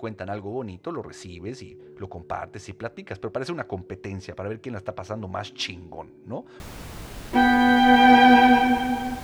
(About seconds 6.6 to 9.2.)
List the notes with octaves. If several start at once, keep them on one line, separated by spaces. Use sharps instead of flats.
B3 G5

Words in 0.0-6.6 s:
cuentan algo bonito lo recibes y lo compartes y platicas, pero parece una competencia para ver quién la está pasando más chingón, ¿no?